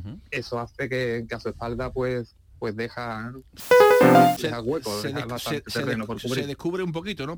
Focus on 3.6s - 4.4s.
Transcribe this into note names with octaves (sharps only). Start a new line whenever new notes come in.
B4
G#4
B4
C3 F3 B3 D4 C5
F5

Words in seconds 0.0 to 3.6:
Eso hace que, que, a su espalda pues pues deja,